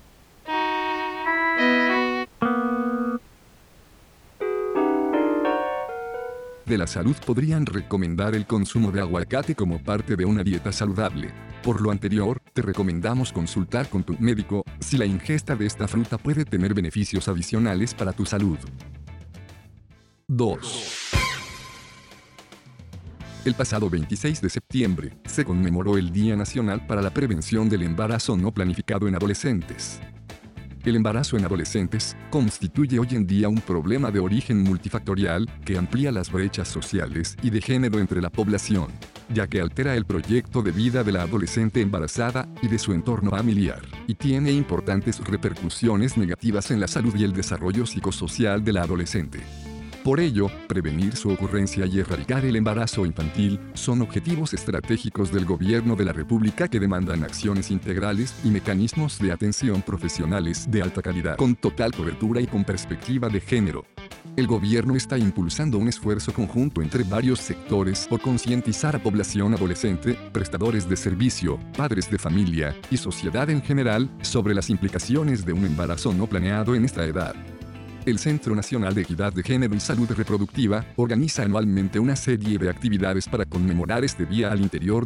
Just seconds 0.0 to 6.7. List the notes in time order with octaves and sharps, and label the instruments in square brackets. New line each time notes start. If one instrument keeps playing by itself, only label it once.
[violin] D#4 F#4
[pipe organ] E4 [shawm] B5
[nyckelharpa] B3 [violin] D#5
[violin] F#4
[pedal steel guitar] A#3 B3
[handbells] F#4 G#4 B4
C#4 D#4 G4 B4 E5 F#5
D4 D#4 F4 G#4 A#4 D5
C5 D5 F#5 A#5 C#6 G6
A#4 F#5
B4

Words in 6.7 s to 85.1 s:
de la salud podrían recomendar el consumo de aguacate como parte de una dieta saludable. Por lo anterior, te recomendamos consultar con tu médico si la ingesta de esta fruta puede tener beneficios adicionales para tu salud. 2. El pasado 26 de septiembre, se conmemoró el Día Nacional para la Prevención del Embarazo No Planificado en Adolescentes. El embarazo en adolescentes constituye hoy en día un problema de origen multifactorial que amplía las brechas sociales y de género entre la población, ya que altera el proyecto de vida de la adolescente embarazada y de su entorno familiar, y tiene importantes repercusiones negativas en la salud y el desarrollo psicosocial de la adolescente. Por ello, prevenir su ocurrencia y erradicar el embarazo infantil son objetivos estratégicos del gobierno de la República que demandan acciones integrales y mecanismos de atención profesionales de alta calidad, con total cobertura y con perspectiva de género. El gobierno está impulsando un esfuerzo conjunto entre varios sectores por concientizar a población adolescente, prestadores de servicio, padres de familia y sociedad en general sobre las implicaciones de un embarazo no planeado en esta edad. El Centro Nacional de Equidad de Género y Salud Reproductiva organiza anualmente una serie de actividades para conmemorar este día al interior